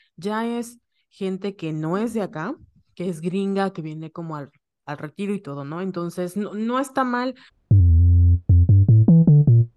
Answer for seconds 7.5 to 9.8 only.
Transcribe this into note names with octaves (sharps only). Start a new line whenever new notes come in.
G2
F2
E2
F2
F2
G2
A2
E3
D3
A#2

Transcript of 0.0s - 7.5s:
ya es gente que no es de acá, que es gringa, que viene como al, al retiro y todo, ¿no? Entonces, no, no está mal.